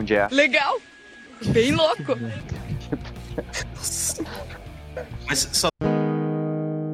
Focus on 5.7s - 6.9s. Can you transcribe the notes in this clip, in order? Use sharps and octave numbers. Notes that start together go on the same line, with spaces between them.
D#3 G#3 B3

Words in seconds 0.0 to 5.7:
um jazz. Legal! Bem louco! Mas só